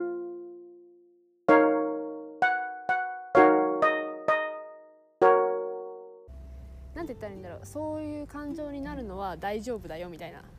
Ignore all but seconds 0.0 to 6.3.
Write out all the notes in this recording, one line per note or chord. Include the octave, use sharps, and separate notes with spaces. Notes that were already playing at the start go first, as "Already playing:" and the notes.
Already playing: F4
D#4 A#4 C#5 F5
F#5
F#5
D#4 F#4 A#4 C#5 F5
D#5
D#5
F#4 A#4 C#5